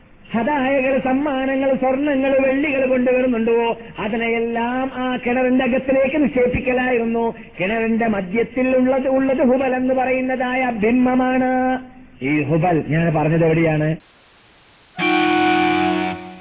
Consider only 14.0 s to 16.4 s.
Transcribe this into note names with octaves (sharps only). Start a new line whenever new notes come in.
F#2 D#4 F4 F#5 G5 C#6